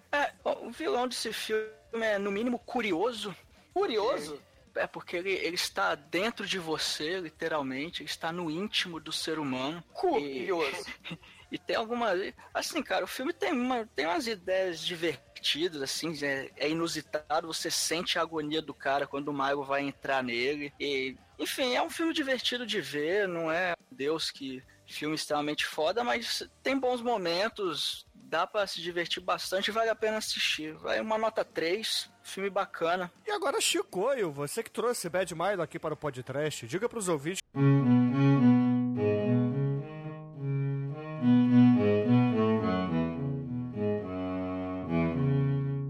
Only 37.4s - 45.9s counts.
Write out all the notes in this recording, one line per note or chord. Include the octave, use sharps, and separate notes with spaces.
C#3 C#4
B2 B3
C#3 C#4
B2 B3
G#2 G#3
B2
C#3
D#3
C#3
D#3
B2 B3
B2 B3
G#2 G#3
B2 B3
A2 A3
F#2 F#3
E2 E3
C#3
B2
G#2 G#3
F#2 F#3
E2 E3
C#3